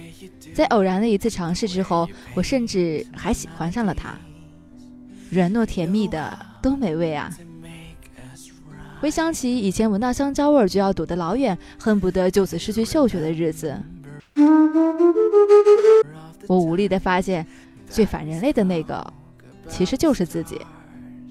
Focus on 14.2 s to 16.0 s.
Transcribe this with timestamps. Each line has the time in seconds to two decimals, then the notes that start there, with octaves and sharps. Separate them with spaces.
14.37 D4
14.47 D#4
14.73 E4
14.98 F4
15.15 A4
15.32 G#4
15.49 G#4
15.65 G#4
15.77 A#4
15.82 A4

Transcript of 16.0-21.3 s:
我无力的发现最反人类的那个其实就是自己。